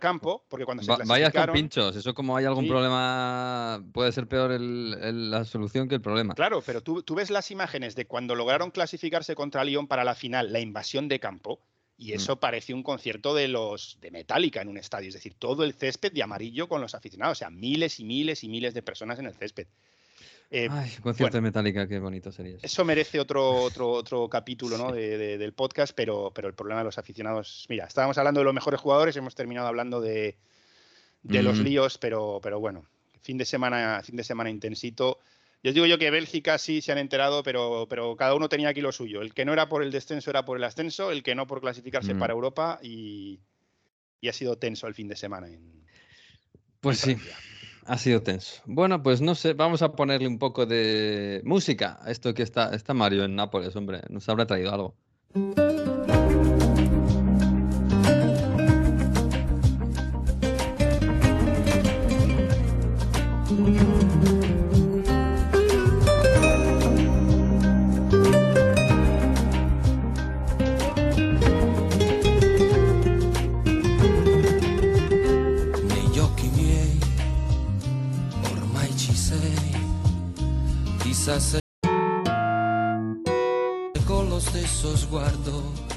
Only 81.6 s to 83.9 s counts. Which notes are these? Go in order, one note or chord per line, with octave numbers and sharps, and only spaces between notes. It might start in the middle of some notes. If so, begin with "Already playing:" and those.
F#3 A4
A2 F5
F#4 B4